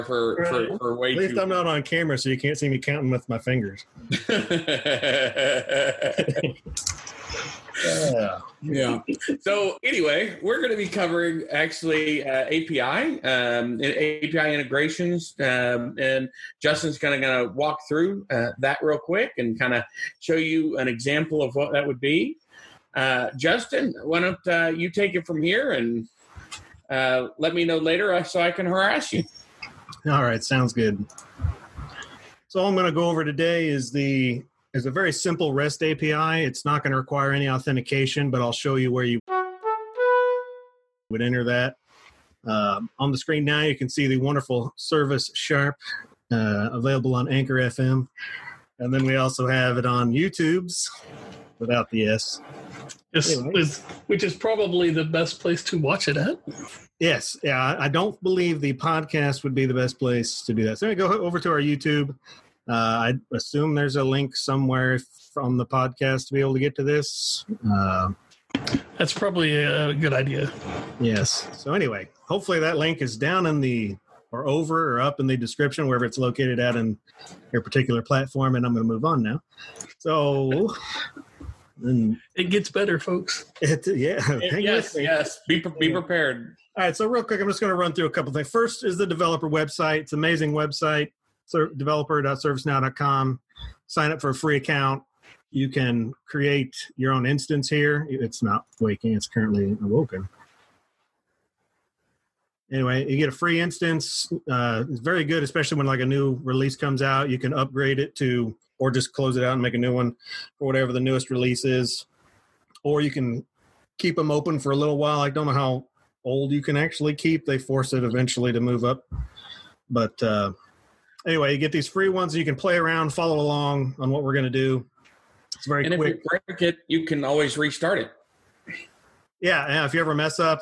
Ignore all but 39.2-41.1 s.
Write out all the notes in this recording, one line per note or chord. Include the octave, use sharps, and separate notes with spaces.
F#4
A4
B4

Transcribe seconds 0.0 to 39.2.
for for, Right. for way at least too. I'm not on camera, so you can't see me counting with my fingers. Yeah. yeah. So anyway, we're going to be covering actually uh, API, um, and API integrations, um, and Justin's kind of going to walk through uh, that real quick and kind of show you an example of what that would be. Uh, Justin, why don't uh, you take it from here and uh, let me know later uh, so I can harass you. All right, sounds good. So all I'm going to go over today is the is a very simple REST API. It's not going to require any authentication, but I'll show you where you